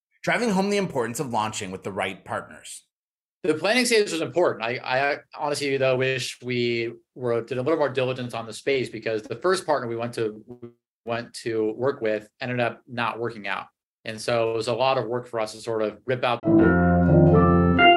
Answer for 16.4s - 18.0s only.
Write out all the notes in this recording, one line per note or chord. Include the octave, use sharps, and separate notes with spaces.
A1 A2 E5
F2 F#4 A4
D3 D#3 F3
C#2 C3 A4 D6
F4 G4 F5